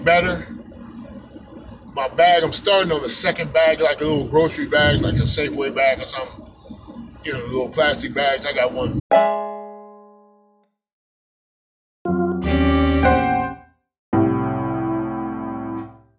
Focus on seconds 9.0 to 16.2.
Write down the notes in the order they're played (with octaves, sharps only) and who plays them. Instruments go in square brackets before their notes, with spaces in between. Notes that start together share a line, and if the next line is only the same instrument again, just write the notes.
[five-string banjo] G#3 D5 E5 G#5
[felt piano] F2 F#3 [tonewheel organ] F4
[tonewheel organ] D#2 D5 [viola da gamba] C4 C#4 G4
[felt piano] A#1 E2 [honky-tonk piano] C5 F#5 G5
[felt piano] C2 A2 C3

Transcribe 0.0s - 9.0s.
better. My bag, I'm starting on the second bag, like a little grocery bags, like a Safeway bag or something. You know, little plastic bags. I got one